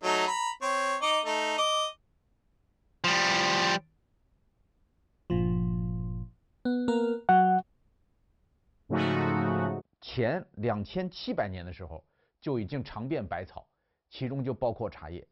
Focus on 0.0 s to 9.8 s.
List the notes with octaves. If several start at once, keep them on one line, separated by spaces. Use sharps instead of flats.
F#3 A3 D#4
A#5 B5
C4 C#5
D#4 D#5 D6
A3 D#4
D#5 D6
F3 G3
G1 A#2 F3
B3
A#3 B3 A#4
F#3 F#5
G#2 C#3 F3 A3 D#4 F#4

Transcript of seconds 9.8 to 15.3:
前两千七百年的时候。就已经尝遍百草，其中就包括茶叶。